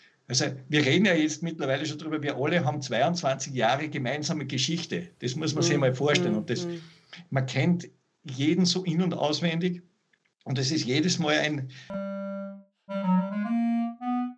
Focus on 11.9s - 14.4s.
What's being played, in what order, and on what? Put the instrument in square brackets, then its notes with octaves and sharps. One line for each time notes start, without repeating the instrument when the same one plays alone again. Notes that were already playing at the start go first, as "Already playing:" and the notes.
Already playing: [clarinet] G3
G3
F#3
G3
G#3
A#3
B3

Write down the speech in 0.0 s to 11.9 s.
also wir reden ja jetzt mittlerweile schon drüber, wir alle haben 22 Jahre gemeinsame Geschichte. Das muss man sich mhm. mal vorstellen. Und das, mhm. Man kennt jeden so in- und auswendig. Und es ist jedes Mal ein,